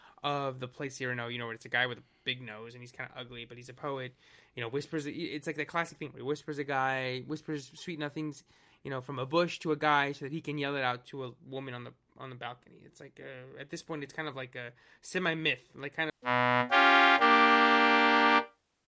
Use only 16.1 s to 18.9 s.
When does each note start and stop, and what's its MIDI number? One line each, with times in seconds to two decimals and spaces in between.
16.25 16.61 47
16.71 17.16 61
16.71 17.16 65
16.71 17.16 67
17.20 18.38 58
17.20 18.38 62
17.20 18.38 67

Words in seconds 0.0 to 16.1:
of the play Cyrano. You know, where it's a guy with a big nose and he's kind of ugly, but he's a poet. You know, whispers. It's like the classic thing where he whispers a guy, whispers sweet nothings, you know, from a bush to a guy so that he can yell it out to a woman on the on the balcony. It's like uh, at this point, it's kind of like a semi myth, like kind